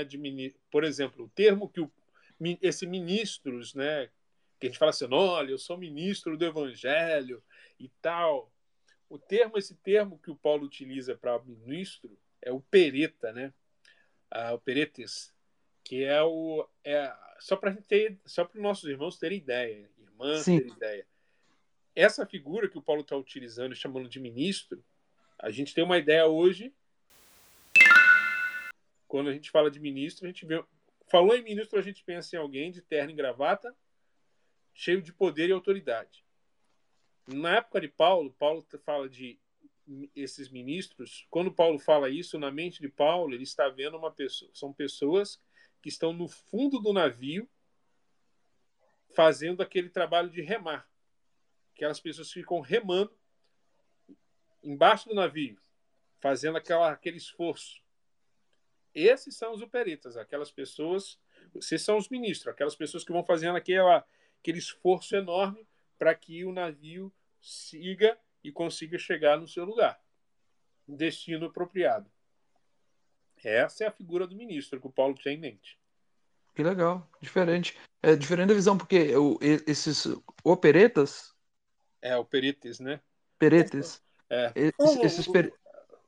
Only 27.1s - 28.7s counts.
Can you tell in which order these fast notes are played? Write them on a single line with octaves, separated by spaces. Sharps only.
E7 C7 A6 F6 F#6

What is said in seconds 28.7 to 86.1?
quando a gente fala de ministro, a gente vê. Falou em ministro, a gente pensa em alguém de terno e gravata, cheio de poder e autoridade. Na época de Paulo, Paulo fala de esses ministros. Quando Paulo fala isso, na mente de Paulo, ele está vendo uma pessoa, são pessoas que estão no fundo do navio fazendo aquele trabalho de remar. Aquelas pessoas ficam remando embaixo do navio, fazendo aquela, aquele esforço. Esses são os operitas, aquelas pessoas, esses são os ministros, aquelas pessoas que vão fazendo aquela, aquele esforço enorme para que o navio siga e consiga chegar no seu lugar, destino apropriado. Essa é a figura do ministro que o Paulo tinha em mente. Que legal, diferente. É diferente da visão, porque o, esses operetas. É, operetes, né? Peretes. É. Esses, esses per...